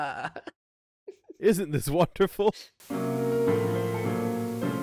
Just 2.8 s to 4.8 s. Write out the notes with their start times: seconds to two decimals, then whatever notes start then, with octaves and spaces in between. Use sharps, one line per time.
2.90 C3 F#3 A#3 C#4
3.18 A#4
3.32 A#4
3.47 A2 F3 A3 A4
3.61 A#4
3.75 C5
3.94 A4
4.03 A#2 F#3 A#3
4.61 F3 A3 C#4 C5